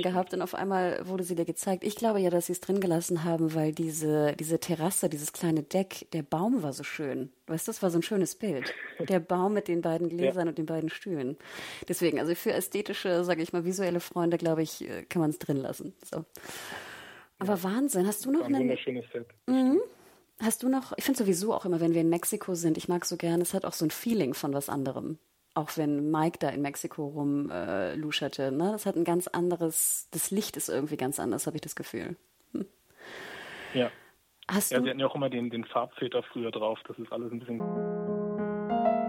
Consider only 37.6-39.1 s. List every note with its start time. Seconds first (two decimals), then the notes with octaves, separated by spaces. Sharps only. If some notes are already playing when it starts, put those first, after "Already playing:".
Already playing: F3 G#3
37.76 G#3
38.08 G#3
38.38 G#3
38.70 A#3 F5
38.85 E5